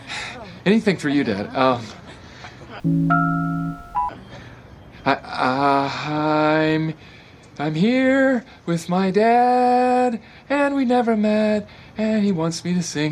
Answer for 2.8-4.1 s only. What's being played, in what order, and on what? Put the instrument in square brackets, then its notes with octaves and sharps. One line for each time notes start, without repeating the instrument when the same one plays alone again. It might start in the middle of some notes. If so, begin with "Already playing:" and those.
[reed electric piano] E3 C#4
[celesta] F5 E6 F6
G#5 B5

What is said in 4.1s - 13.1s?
I, I'm, I'm here with my dad, and we never met, and he wants me to sing